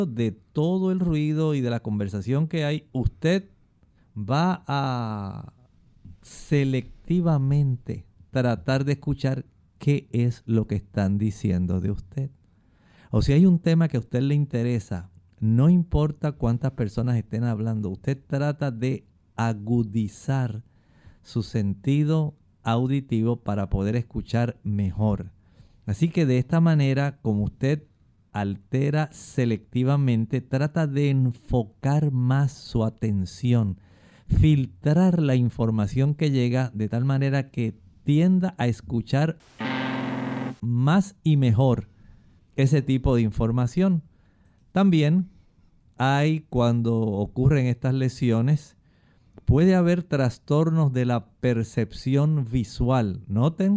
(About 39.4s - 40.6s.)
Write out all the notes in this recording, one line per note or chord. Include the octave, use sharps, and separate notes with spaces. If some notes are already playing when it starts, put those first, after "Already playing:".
A2 C3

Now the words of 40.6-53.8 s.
más y mejor ese tipo de información. También hay cuando ocurren estas lesiones, puede haber trastornos de la percepción visual. Noten,